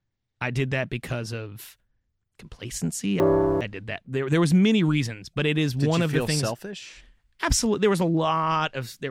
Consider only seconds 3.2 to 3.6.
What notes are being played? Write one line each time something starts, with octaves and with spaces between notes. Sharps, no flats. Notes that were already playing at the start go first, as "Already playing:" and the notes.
Already playing: G2 E3 G3 D4 C#5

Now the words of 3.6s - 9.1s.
I did that. There, there was many reasons, but it is Did one of the things selfish? absolutely there was a lot of there